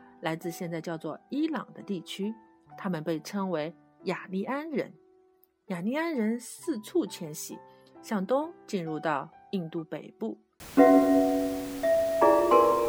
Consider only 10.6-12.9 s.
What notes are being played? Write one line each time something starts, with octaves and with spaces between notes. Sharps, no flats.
C#4 F#4 B4 E5 F#5
E5
E4 F4 G#4 D5 G#5 A#5
A#4 B4 G#5 C6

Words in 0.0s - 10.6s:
来自现在叫做伊朗的地区，他们被称为雅利安人。雅利安人四处迁徙，向东进入到印度北部，